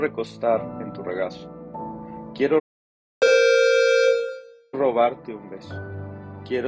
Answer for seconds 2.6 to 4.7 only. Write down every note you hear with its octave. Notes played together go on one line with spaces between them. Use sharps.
A#4 C5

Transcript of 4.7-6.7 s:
robarte un beso. Quiero